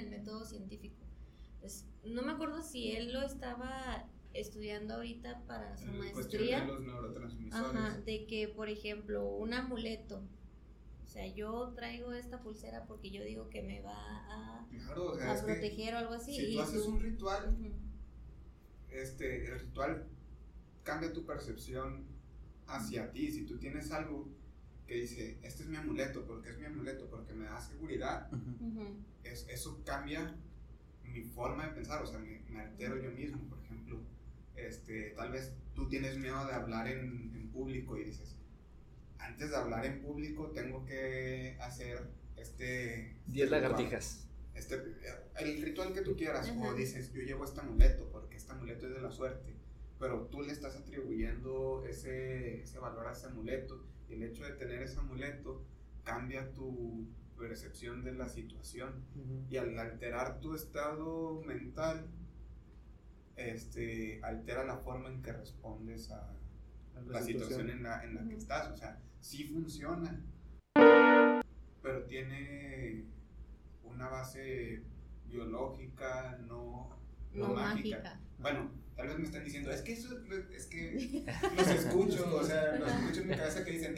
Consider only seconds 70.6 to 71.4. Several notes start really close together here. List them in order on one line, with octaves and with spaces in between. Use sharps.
D4 B3 A#4